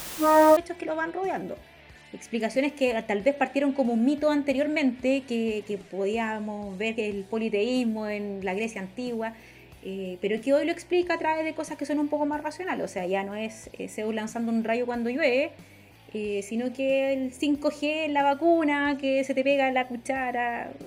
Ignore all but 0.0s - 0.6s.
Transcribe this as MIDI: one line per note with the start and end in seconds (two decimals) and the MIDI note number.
0.19 0.51 63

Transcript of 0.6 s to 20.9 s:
hechos que lo van rodeando explicaciones que tal vez partieron como un mito anteriormente, que, que podíamos ver el politeísmo en la Grecia antigua, eh, pero que hoy lo explica a través de cosas que son un poco más racionales. O sea, ya no es Zeus lanzando un rayo cuando llueve, eh, sino que el 5G, la vacuna, que se te pega en la cuchara,